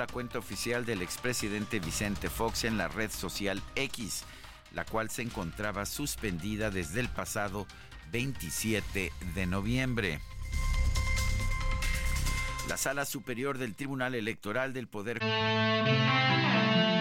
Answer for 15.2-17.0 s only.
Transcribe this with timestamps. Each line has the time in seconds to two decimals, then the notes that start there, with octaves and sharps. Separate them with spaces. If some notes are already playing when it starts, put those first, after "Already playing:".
Already playing: A2 A3
15.41 A2
15.85 C3 A3
16.08 C4
16.30 G3 E4
16.52 A3
16.75 F3